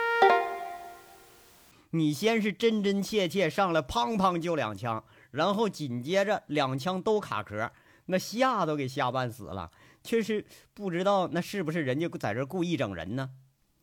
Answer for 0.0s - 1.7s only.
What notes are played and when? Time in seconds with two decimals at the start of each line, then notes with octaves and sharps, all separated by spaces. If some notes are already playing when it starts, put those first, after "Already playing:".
Already playing: A#4
0.22 G4
0.30 F4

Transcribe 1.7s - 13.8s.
你先是真真切切上来，砰砰就两枪，然后紧接着两枪都卡壳，那吓都给吓半死了，却是不知道那是不是人家在这故意整人呢？